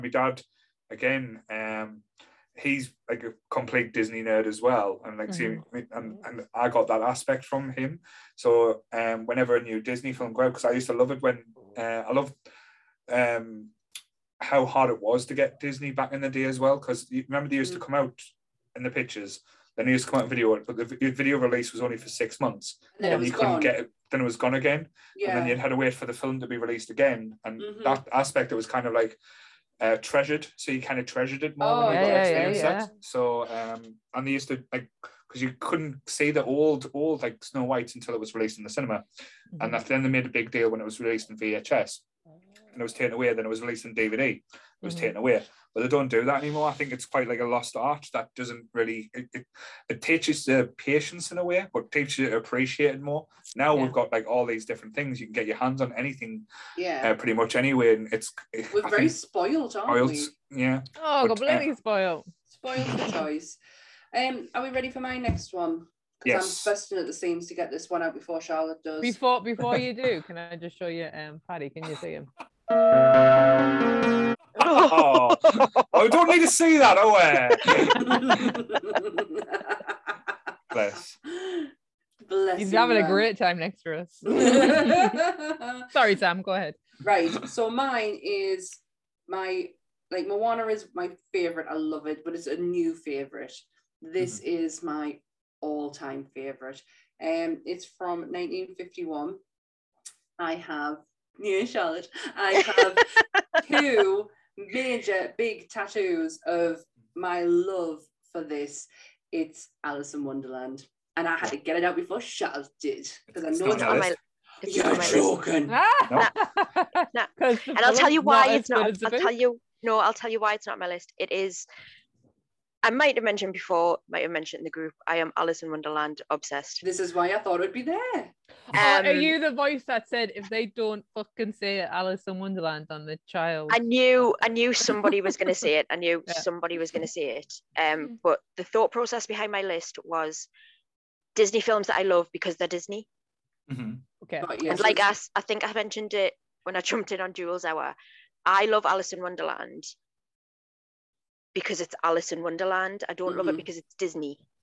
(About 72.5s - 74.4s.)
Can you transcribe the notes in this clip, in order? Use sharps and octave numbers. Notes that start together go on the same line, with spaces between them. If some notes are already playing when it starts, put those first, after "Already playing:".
A#3 E5
C3
C3
C#4
C#4
A#3
A#3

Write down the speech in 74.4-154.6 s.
oh, I don't need to see that. Oh, uh, bless. Bless He's you, having a great time next to us. Sorry, Sam. Go ahead. right. So mine is my like Moana is my favorite. I love it, but it's a new favorite. This is my all-time favorite. Um, it's from 1951. I have yeah, Charlotte. I have two major big tattoos of my love for this. It's Alice in Wonderland. And I had to get it out before Charlotte did. Because I know not it's on on my list. It's You're on my list. joking. Ah! No. 'Cause the And I'll tell you why it's not. good as the I'll tell you. No, I'll tell you why it's not on my list. It is. I might have mentioned before. Might have mentioned in the group. I am Alice in Wonderland obsessed. This is why I thought it'd be there. Oh, are Um, you the voice that said if they don't fucking say Alice in Wonderland on the child? I knew I knew somebody was going to say it. I knew Yeah. somebody was going to say it. Um, but the thought process behind my list was Disney films that I love because they're Disney. Mhm. okay. But yes, and like it's- us, I think I mentioned it when I jumped in on Jules Hour. I love Alice in Wonderland because it's Alice in Wonderland. I don't love it Mhm. because it's Disney.